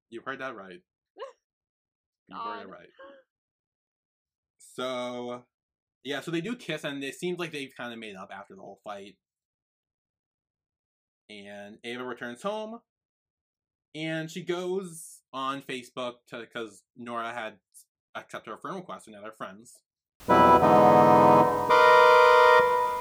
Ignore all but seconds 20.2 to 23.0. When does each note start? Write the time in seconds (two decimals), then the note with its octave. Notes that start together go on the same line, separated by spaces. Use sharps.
20.29 F2 B2 F#3 G3 E4 B4
20.61 G#2 D3 E3 B3 D#4
21.70 A#4 B4 D#5 C6 D6